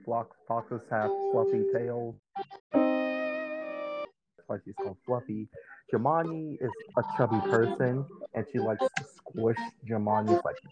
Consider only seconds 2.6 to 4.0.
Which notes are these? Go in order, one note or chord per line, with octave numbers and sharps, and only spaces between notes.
C4 D#4 D#5
D5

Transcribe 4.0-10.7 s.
Why she's called Fluffy. Jamani is a chubby person, and she likes to squish Jamani's like